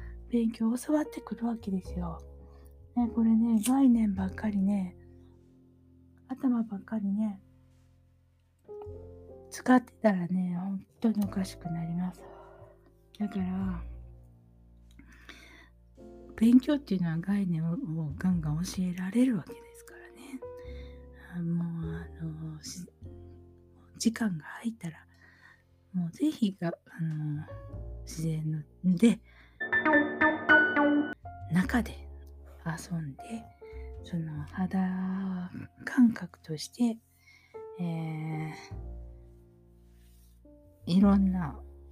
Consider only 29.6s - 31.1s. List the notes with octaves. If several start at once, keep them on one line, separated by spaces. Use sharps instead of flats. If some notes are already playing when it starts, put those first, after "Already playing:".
Already playing: A6
A6
D#4
D4 A6
D#4 A6
D#4 F#6
D4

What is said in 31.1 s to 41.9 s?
中で遊んで、その肌感覚として、えーいろんな、